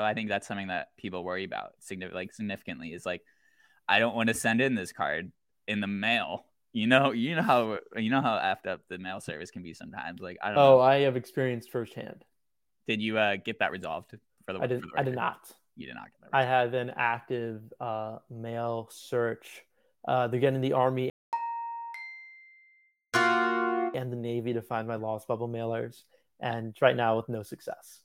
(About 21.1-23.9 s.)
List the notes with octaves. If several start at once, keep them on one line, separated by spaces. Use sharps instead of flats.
A#5
C7
A#3 F4 F#4 C6 F6 F#6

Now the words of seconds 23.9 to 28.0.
and the Navy to find my lost bubble mailers, and right now with no success.